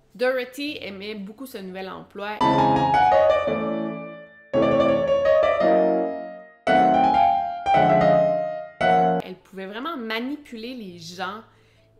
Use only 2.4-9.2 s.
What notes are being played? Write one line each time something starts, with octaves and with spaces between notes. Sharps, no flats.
C#3 E3 G#3 C4 A5 B5
A5
G#5 A#5
G#5 A#5
F#5 G#5
C#5 D#5
D5
E3 A3 C#4 E4 D5
C3 E3 A3 C#5
D5
C#5
D5
C#5
C#5
C#5 D#5
D5 E5
F#3 A#3 C#4 E4 D#5 F5
D#3 F#3 A3 C4 E5 F#5
G5
G#5
F5 G5
G5
D3 F3 G#3 C#4 E5 F#5
E5
D#5 F5
F3 A#3 C#4 E5 F#5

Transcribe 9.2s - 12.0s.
Elle pouvait vraiment manipuler les gens